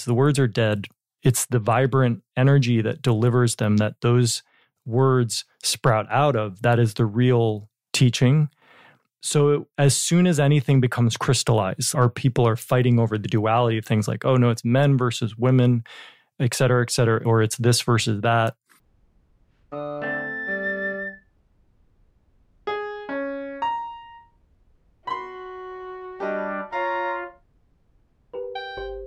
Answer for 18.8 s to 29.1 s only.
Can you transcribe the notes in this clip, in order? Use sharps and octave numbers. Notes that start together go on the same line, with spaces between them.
D3 D#6
A3 C4 A6
G3
G#4
C#4
A#5
F#4 B5 C6
G3 D4 G4 D#5
F4 C#5 F5 A#5
G4 A#4 B4
G5
G1 G4 C5